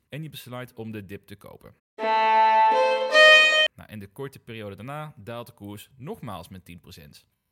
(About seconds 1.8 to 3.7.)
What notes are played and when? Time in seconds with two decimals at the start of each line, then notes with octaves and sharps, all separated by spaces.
2.00 A3
2.73 C5
3.11 D#5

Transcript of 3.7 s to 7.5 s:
Nou, in de korte periode daarna daalt de koers nogmaals met 10%.